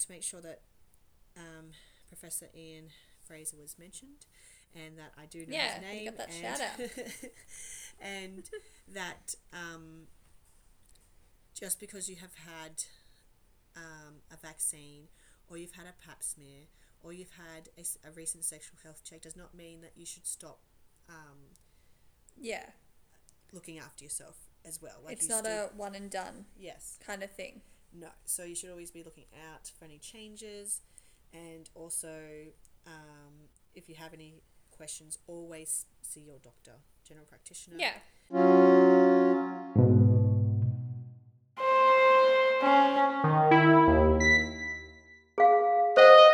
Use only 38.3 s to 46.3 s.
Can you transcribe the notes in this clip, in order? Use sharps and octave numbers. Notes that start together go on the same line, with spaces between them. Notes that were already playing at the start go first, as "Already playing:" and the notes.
F#3 C#4 F4
G#2 B2
C5
C#4
D#3
E4
D#2
B6
G#4 F5
C5 D#5 F#5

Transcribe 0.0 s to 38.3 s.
to make sure that um, Professor Ian Fraser was mentioned and that I do know Yeah, his name. got that and, shout and that um, just because you have had um, a vaccine or you've had a pap smear or you've had a recent sexual health check does not mean that you should stop um, Yeah. looking after yourself as well. Like it's not still- a one and done yes. kind of thing. No. So you should always be looking out for any changes, and also um, if you have any questions, always see your doctor, general practitioner. Yeah.